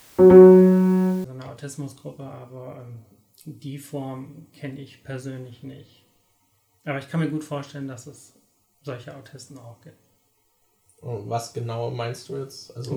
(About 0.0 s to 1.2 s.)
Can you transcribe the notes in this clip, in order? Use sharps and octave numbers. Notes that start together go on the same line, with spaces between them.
F#3
F#3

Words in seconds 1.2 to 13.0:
so eine Autismusgruppe, aber ähm, die Form kenne ich persönlich nicht. Aber ich kann mir gut vorstellen, dass es solche Autisten auch gibt. Und was genau meinst du jetzt? Also